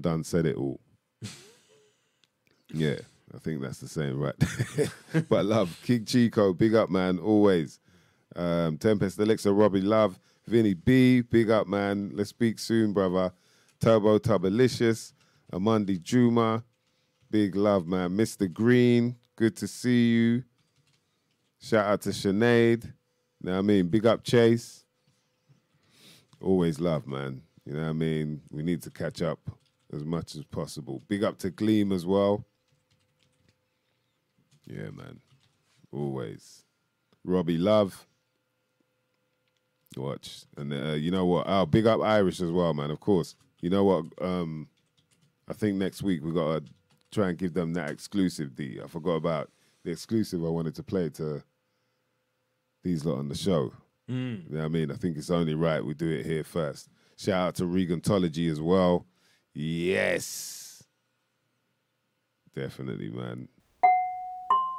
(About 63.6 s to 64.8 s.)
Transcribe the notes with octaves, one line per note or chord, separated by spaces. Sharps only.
F#5
C6